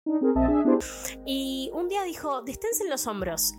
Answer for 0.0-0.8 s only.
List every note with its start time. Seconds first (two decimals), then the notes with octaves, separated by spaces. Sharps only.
0.06 D4 D#4
0.21 C4 G#4 A#4
0.35 A#1 C4 D#5 E5 A5
0.48 D4 G#4 E5
0.65 B3 D4 E4 G4 G#4 C5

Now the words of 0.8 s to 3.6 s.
Y un día dijo, destensen los hombros.